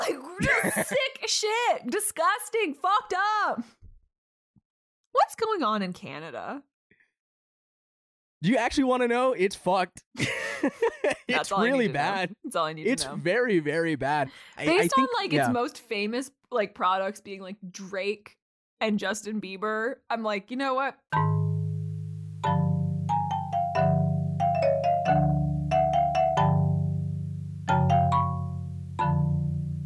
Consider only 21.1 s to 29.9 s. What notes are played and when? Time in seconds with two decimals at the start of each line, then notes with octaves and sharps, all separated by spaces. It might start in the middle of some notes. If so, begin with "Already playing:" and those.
21.13 G#2 D#3 A5 B5
22.44 G2 D3 F3 A5 B5
23.09 G#5 A#5
23.31 G5 A5
23.53 F5 G5
23.75 G2 D3 F3 E5 F#5
24.40 F5 G5
24.55 E5
24.62 C#5 D#5
24.84 D#5 F5
25.05 D2 D3 F3 E5 F#5
25.71 E5 F#5
25.93 F5 G5
26.15 E5 F#5
26.37 G2 D3 F3 G5 A5
27.68 F#2 C#3 F3 G5 A5
27.90 F5 G5
28.12 B5 C#6
28.99 F2 D3 F3 A5 B5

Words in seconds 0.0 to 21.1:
Like just sick shit. Disgusting. Fucked up. What's going on in Canada? Do you actually want to know? It's fucked. it's all I need really know. bad. That's all I need It's to know. It's very, very bad. I- I Based think- on like yeah. its most famous like products being like Drake and Justin Bieber, I'm like, you know what?